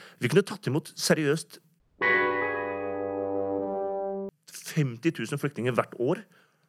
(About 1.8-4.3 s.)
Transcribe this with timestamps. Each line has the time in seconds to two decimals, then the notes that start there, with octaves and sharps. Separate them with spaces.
2.01 G2 F#4 G#4 B4
2.42 G#4
3.60 G3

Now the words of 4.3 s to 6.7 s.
50 000 flyktninger hvert år?